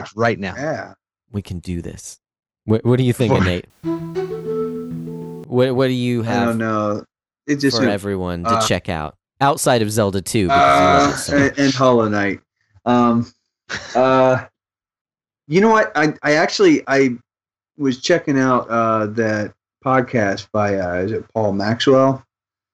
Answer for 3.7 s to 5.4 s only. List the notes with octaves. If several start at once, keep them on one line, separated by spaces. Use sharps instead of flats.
E3 E4
E3
E3 F#4
E3 A4
B3 A4
B3
B3
E3
A4
F#4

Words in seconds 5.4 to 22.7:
What What do you I have don't know. It just for everyone to uh, check out outside of Zelda Two? Because you love uh, it so and, and Hollow Knight. Um, uh, you know what? I I actually I was checking out uh, that podcast by uh, is it Paul Maxwell?